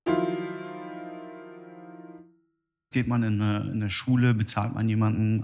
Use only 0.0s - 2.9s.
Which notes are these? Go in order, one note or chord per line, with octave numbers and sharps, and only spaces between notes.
D#3 F3 F#3 E4 F4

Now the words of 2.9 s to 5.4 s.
Geht man in eine, in eine Schule, bezahlt man jemanden, Mhm.